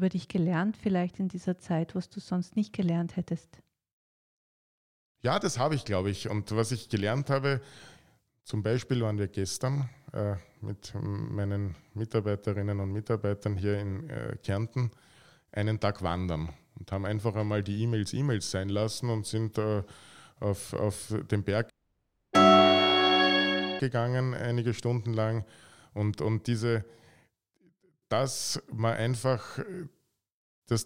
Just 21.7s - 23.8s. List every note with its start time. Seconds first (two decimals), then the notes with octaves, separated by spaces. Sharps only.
22.35 G2 F#4 C#5 E5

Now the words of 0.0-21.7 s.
über dich gelernt, vielleicht in dieser Zeit, was du sonst nicht gelernt hättest? Ja, das habe ich, glaube ich. Und was ich gelernt habe, zum Beispiel waren wir gestern äh, mit meinen Mitarbeiterinnen und Mitarbeitern hier in äh, Kärnten einen Tag wandern und haben einfach einmal die E-Mails E-Mails sein lassen und sind äh, auf, auf den Berg